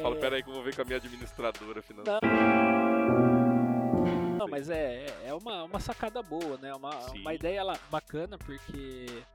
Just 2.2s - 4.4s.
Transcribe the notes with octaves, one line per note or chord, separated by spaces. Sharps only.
A2 A#3 C#4 E4 G4 C5
B2
F3